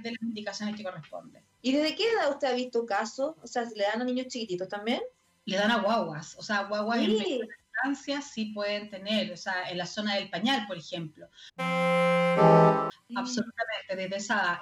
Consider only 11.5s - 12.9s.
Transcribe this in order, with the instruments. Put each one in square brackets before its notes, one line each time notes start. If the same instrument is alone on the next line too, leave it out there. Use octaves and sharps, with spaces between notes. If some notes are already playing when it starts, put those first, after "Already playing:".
[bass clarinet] F3 [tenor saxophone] C4
[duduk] E3 [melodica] G#3 G4 A4 [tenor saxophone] C#4